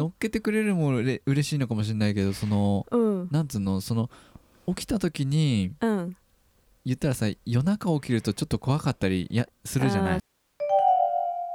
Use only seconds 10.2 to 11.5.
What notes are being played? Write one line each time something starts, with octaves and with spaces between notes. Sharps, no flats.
D5
G5
F#5
F5